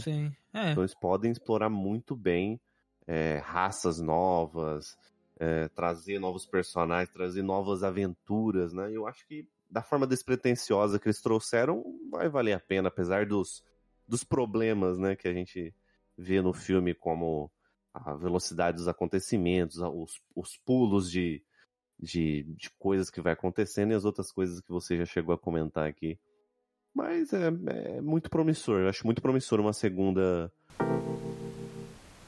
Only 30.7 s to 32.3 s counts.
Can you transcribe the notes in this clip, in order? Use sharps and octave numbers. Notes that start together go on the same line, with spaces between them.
C3 E3 A3 G4 A#4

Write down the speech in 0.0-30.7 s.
Sim. É. Então eles podem explorar muito bem é, raças novas, é, trazer novos personagens, trazer novas aventuras, né? Eu acho que da forma despretensiosa que eles trouxeram, vai valer a pena, apesar dos, dos problemas, né, que a gente vê no filme, como a velocidade dos acontecimentos, os, os pulos de, de, de coisas que vai acontecendo e as outras coisas que você já chegou a comentar aqui. Mas é, é muito promissor. Eu acho muito promissor uma segunda.